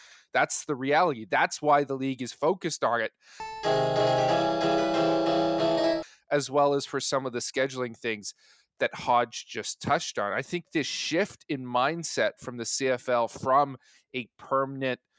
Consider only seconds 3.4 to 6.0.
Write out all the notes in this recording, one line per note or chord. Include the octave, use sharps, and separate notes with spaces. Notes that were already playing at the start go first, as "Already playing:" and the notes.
Already playing: A4
C3 D#3 G#3 G#4
C3 D#3 G#3 G#4
G#4
G4
C#3 E3 G3 G#4
C#3 E3 G3 G#4
B4
C#3 E3 G3 C5
C#3 E3 G3
C#3 E3 A3
D#4
E4